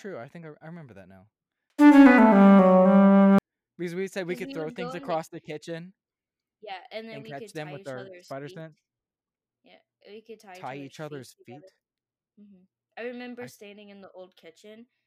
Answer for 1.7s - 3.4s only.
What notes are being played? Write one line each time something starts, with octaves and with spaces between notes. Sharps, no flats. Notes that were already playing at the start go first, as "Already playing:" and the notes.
D4
C#4
B3
A3
G3
F#3
G3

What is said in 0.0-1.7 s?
true. I think I, I remember that now.